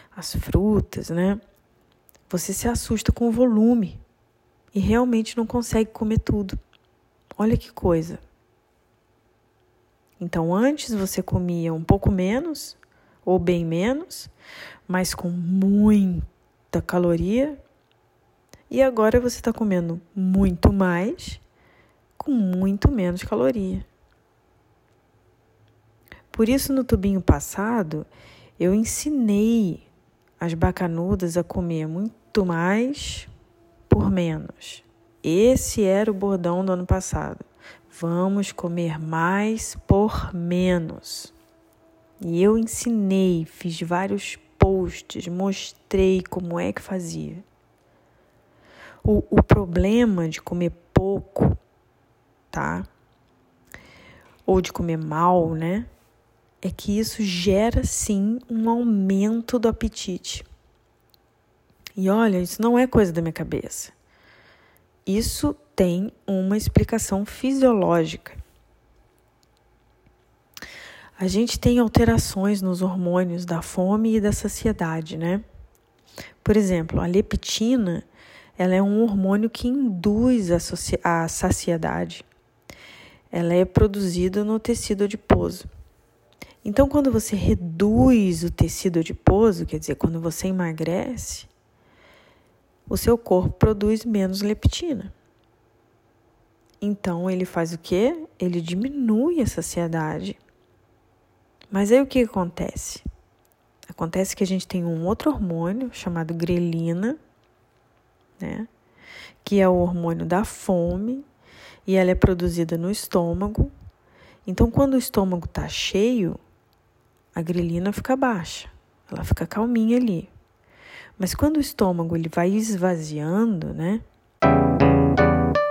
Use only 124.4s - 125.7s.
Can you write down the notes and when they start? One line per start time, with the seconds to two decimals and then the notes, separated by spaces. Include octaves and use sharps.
124.42 E2 C#3 G3 B3 E5 G5
124.80 E2 C#3 G3 B3
125.17 E2 C#3 G3 B3 D5 F#5
125.55 D5